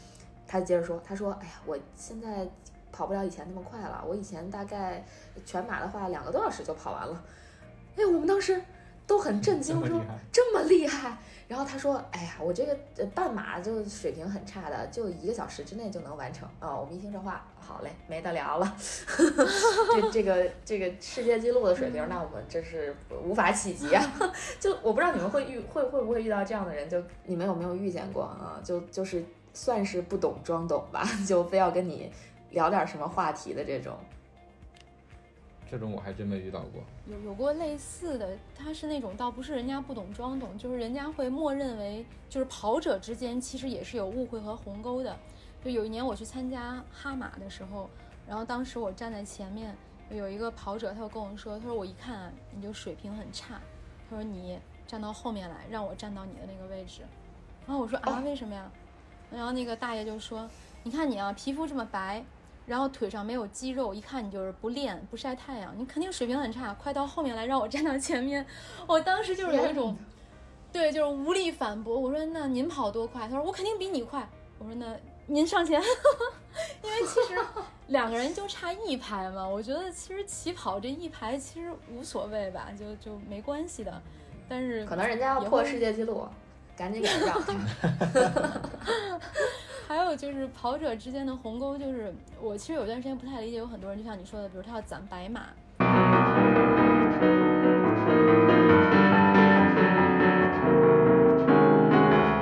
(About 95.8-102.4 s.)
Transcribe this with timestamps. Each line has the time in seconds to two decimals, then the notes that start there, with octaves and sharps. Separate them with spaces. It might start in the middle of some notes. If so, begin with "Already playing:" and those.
Already playing: C2 B2 F#3
95.92 B2 F#3
96.13 C2
96.35 A#2 G3 B3 D#4
96.56 C2
96.77 A#2 G3 B3 D#4
96.99 D3
97.20 F#3 B3 D#4
97.41 D3
97.63 F#3 B3 D#4
97.84 A2
98.06 F3 A#3 D#4
98.28 A2
98.49 F3 A#3 D#4
98.69 G2
98.91 D3 G3
99.12 G2
99.34 D3 G3
99.56 F2
99.76 D3 F#3
99.97 F2
100.20 D3 F#3
100.41 D2
100.62 C3 D#3 F#3 A#3
100.83 D2
101.05 C3 D#3 F#3 A#3
101.26 C3
101.48 D#3 G#3 C#4 F#4
101.70 C3
101.91 D#3 G#3 C#4 F#4
102.11 D2